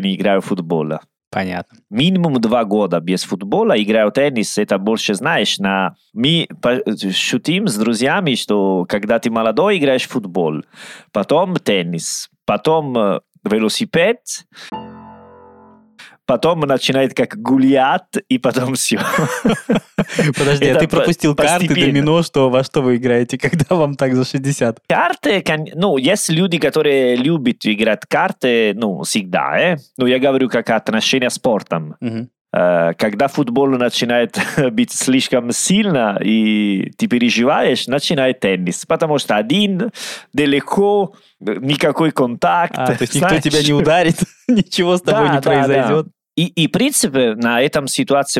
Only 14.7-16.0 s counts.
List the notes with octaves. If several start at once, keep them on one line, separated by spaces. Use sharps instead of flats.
F1 A5 F7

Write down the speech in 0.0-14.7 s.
не играю в футбол. Понятно. Минимум два года без футбола играю теннис. Это больше, знаешь, на... Мы шутим с друзьями, что когда ты молодой, играешь в футбол, потом теннис, потом э, велосипед,